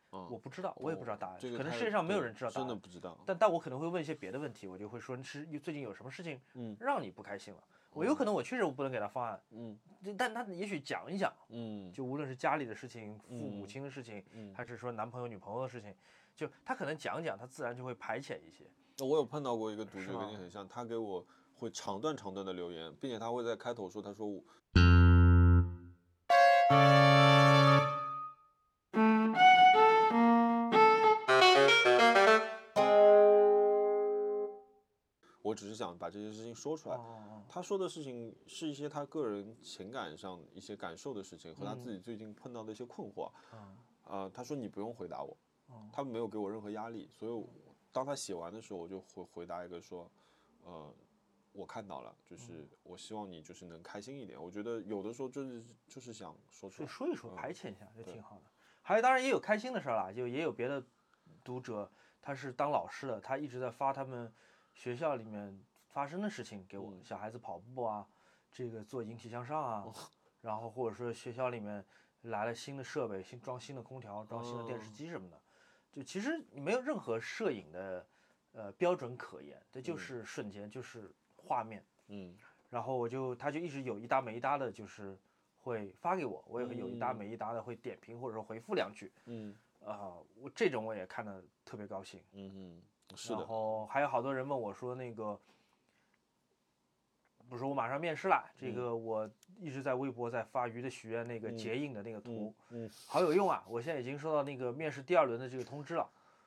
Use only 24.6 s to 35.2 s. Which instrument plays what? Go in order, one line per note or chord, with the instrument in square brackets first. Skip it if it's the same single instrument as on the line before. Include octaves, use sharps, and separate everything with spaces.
[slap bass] F2
[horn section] C5 C#5 [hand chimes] F5
[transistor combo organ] C#3 [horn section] A4 D5
[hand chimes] D#6
[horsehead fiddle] A3
F#5
A4
A#3
A4
[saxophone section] C3
F#4
C#3
A#4
B2
A#3
G3
A3
[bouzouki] G#3 C4 G#4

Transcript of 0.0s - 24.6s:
嗯我不知道，我也不知道答案。这个可能世界上没有人知道答真的案。不知道。但但我可能会问一些别的问题，我就会说是最近有什么事情嗯让你不开心了？我有可能我确实我不能给他方案，嗯但他也许讲一讲，嗯就无论是家里的事情、父母亲的事情，还是说男朋友女朋友的事情，就他可能讲讲，他自然就会排遣一些。我有碰到过一个读者跟你很像，他给我会长段长段的留言，并且他会在开头说，他说我